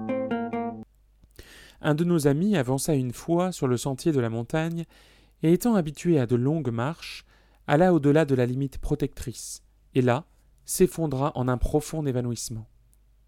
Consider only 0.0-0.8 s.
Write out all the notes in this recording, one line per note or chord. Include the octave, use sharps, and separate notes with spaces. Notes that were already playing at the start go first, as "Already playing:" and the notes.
Already playing: A2
C4
A#3
A#3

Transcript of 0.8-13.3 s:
Un de nos amis avança une fois sur le sentier de la montagne, et étant habitué à de longues marches, alla au-delà de la limite protectrice, et là s'effondra en un profond évanouissement.